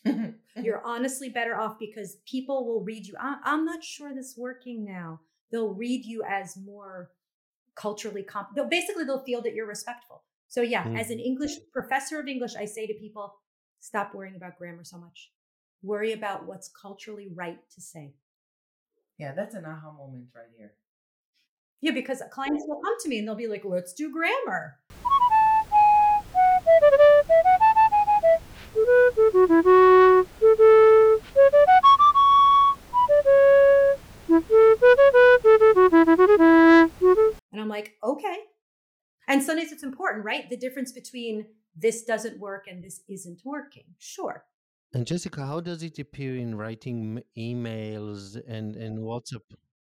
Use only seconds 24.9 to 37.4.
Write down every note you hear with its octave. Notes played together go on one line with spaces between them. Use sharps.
B5
C#6
B5
A5
G#5
F#5
E5
D5
C#5
D5
E5
F#5
A5
A5
G#5
G#5
E5
A4
B4
A4
F#4
E4
F#4
A4
A4
C#5
D5
F#5
C#6
D6
C#6
B5
D5
C#5
E4
A4
B4
C#5
B4
A4
A4
F#4
E4
E4
F#4
G#4
E4
F#4
A4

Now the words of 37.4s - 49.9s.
And I'm like, okay. And sometimes it's important, right? The difference between this doesn't work and this isn't working. Sure. And Jessica, how does it appear in writing emails and, and WhatsApp?